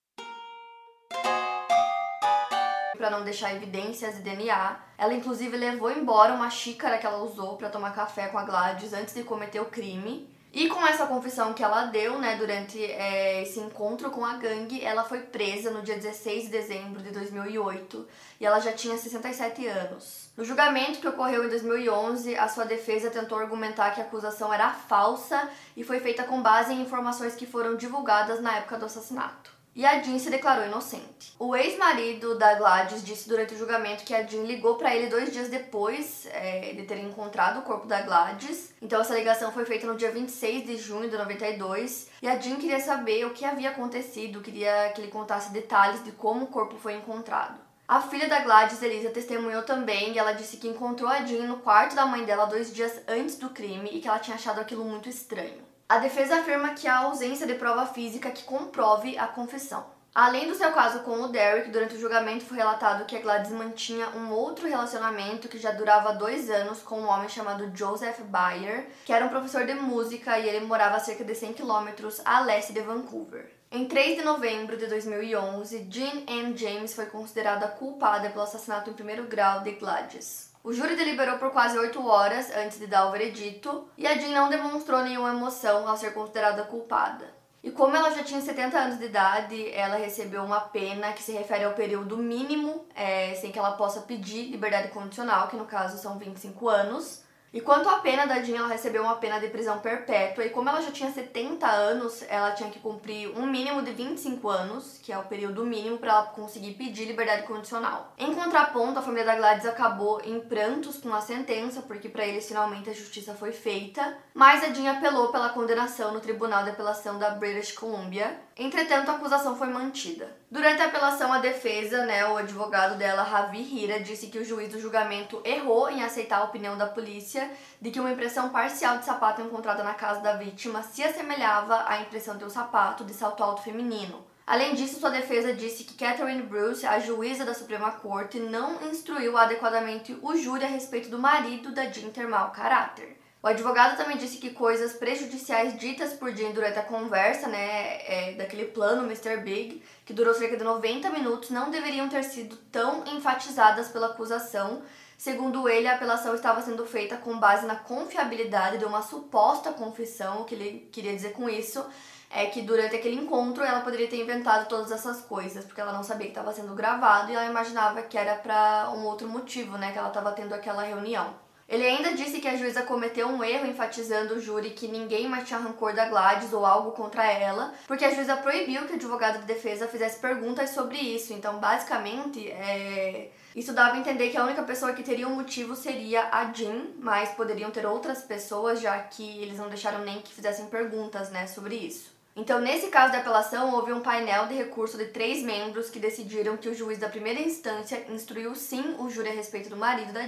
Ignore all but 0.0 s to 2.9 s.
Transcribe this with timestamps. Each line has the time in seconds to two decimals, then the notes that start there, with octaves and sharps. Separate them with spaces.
0.18 A#4
1.11 C5 F5
1.24 F#4 C5 D#5 G#5
1.70 F5 G5 D6 D#6
2.22 B4 D5 G#5 D#6
2.51 D5 F#5 G5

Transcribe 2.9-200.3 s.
para não deixar evidências de DNA. Ela inclusive levou embora uma xícara que ela usou para tomar café com a Gladys antes de cometer o crime. E com essa confissão que ela deu, né, durante é, esse encontro com a gangue, ela foi presa no dia 16 de dezembro de 2008 e ela já tinha 67 anos. No julgamento que ocorreu em 2011, a sua defesa tentou argumentar que a acusação era falsa e foi feita com base em informações que foram divulgadas na época do assassinato e a Jean se declarou inocente. O ex-marido da Gladys disse durante o julgamento que a Jean ligou para ele dois dias depois é, de ter encontrado o corpo da Gladys. Então essa ligação foi feita no dia 26 de junho de 92 e a Jean queria saber o que havia acontecido, queria que ele contasse detalhes de como o corpo foi encontrado. A filha da Gladys, Elisa, testemunhou também e ela disse que encontrou a Jean no quarto da mãe dela dois dias antes do crime e que ela tinha achado aquilo muito estranho. A defesa afirma que há ausência de prova física que comprove a confissão. Além do seu caso com o Derek, durante o julgamento foi relatado que a Gladys mantinha um outro relacionamento que já durava dois anos com um homem chamado Joseph Bayer, que era um professor de música e ele morava a cerca de 100 quilômetros a leste de Vancouver. Em 3 de novembro de 2011, Jean Ann James foi considerada culpada pelo assassinato em primeiro grau de Gladys. O júri deliberou por quase oito horas antes de dar o veredito e a Jean não demonstrou nenhuma emoção ao ser considerada culpada. E como ela já tinha 70 anos de idade, ela recebeu uma pena que se refere ao período mínimo é, sem que ela possa pedir liberdade condicional, que no caso são 25 anos. E quanto à pena da Jean, ela recebeu uma pena de prisão perpétua e como ela já tinha 70 anos, ela tinha que cumprir um mínimo de 25 anos, que é o período mínimo para ela conseguir pedir liberdade condicional. Em contraponto, a família da Gladys acabou em prantos com a sentença, porque para eles finalmente a justiça foi feita, mas a Jean apelou pela condenação no Tribunal de Apelação da British Columbia. Entretanto, a acusação foi mantida. Durante a apelação, a defesa, né, o advogado dela, Ravi Hira, disse que o juiz do julgamento errou em aceitar a opinião da polícia de que uma impressão parcial de sapato encontrada na casa da vítima se assemelhava à impressão de um sapato de salto alto feminino. Além disso, sua defesa disse que Catherine Bruce, a juíza da Suprema Corte, não instruiu adequadamente o júri a respeito do marido da Jean ter mau caráter. O advogado também disse que coisas prejudiciais ditas por Jean durante a conversa, né, é, daquele plano Mr. Big, que durou cerca de 90 minutos, não deveriam ter sido tão enfatizadas pela acusação. Segundo ele, a apelação estava sendo feita com base na confiabilidade de uma suposta confissão. O que ele queria dizer com isso é que durante aquele encontro ela poderia ter inventado todas essas coisas, porque ela não sabia que estava sendo gravado e ela imaginava que era para um outro motivo, né, que ela estava tendo aquela reunião. Ele ainda disse que a juíza cometeu um erro enfatizando o júri que ninguém mais tinha rancor da Gladys ou algo contra ela, porque a juíza proibiu que o advogado de defesa fizesse perguntas sobre isso. Então, basicamente, é... isso dava a entender que a única pessoa que teria um motivo seria a Jean, mas poderiam ter outras pessoas, já que eles não deixaram nem que fizessem perguntas, né, sobre isso. Então, nesse caso de apelação, houve um painel de recurso de três membros que decidiram que o juiz da primeira instância instruiu sim o júri a respeito do marido da